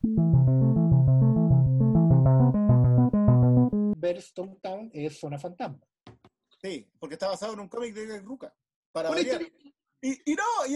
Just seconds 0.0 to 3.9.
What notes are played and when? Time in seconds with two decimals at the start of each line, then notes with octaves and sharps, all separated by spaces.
0.03 A3
0.17 E3
0.33 C3
0.47 C3
0.61 A3
0.76 E3
0.91 C3
1.07 C3
1.22 A3
1.36 E3
1.50 C3
1.66 C3
1.80 A3
1.95 E3
2.10 C3
2.25 C3
2.40 B3
2.54 G#3
2.69 B2
2.84 B2
2.98 B3
3.13 G#3
3.28 B2
3.42 B2
3.57 B3
3.73 G#3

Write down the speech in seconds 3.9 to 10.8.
ver Stumptown es zona fantasma. Sí, porque está basado en un cómic de Ruka. Para y, y, no, y